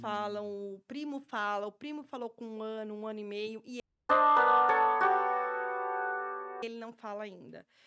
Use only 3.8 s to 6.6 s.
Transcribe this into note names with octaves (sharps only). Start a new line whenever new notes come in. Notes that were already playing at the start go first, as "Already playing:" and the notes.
D4 C5 D#5
B3 D4 A#4 B4
A4 C#5
F#4 G4